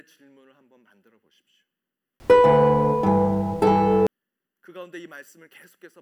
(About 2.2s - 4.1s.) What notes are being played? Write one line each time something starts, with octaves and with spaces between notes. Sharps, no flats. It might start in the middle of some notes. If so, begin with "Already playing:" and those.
B4
D2 D3
G2 E3
G2 E3 A4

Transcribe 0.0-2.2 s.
질문을 한번 만들어 보십시오.